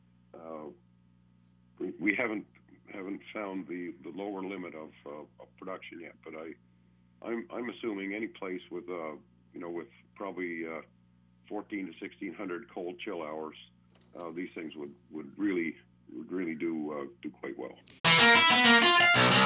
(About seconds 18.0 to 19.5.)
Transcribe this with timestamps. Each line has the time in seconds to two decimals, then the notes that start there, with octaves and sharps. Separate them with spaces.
18.05 E3
18.19 A#3
18.35 E4
18.50 B3
18.64 A#3
18.82 F4
19.01 F5
19.14 B1
19.31 C2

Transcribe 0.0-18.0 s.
uh, we, we haven't haven't found the, the lower limit of, uh, of production yet. But I I'm I'm assuming any place with uh you know with probably uh, 14 to 1600 cold chill hours, uh, these things would would really really do uh, do quite well.